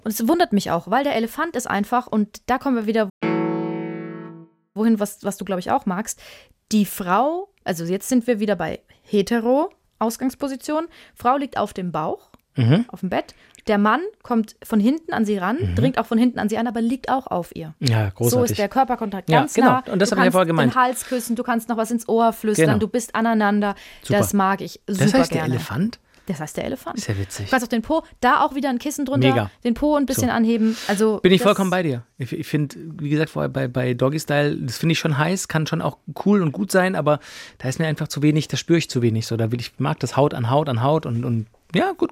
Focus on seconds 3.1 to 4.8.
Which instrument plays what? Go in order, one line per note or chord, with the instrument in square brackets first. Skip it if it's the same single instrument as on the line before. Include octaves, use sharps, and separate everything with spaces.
[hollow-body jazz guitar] E3 [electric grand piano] F#3 A3